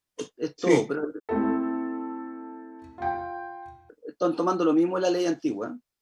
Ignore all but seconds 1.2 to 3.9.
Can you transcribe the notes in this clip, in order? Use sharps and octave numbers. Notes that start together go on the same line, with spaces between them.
A3 C4 E4 A4
F4 G5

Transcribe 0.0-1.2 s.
Es, es todo, Sí. pero